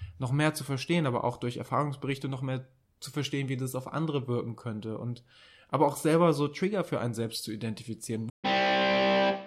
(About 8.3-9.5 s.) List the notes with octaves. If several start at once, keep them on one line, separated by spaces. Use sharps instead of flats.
G3 C4